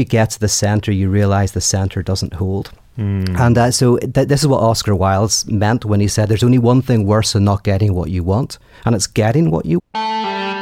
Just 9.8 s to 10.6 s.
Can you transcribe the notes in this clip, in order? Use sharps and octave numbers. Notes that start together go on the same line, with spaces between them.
A3
G3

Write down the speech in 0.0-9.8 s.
you get to the center, you realize the center doesn't hold. And uh, so th- this is what Oscar Wilde meant when he said, "There's only one thing worse than not getting what you want, and it's getting what you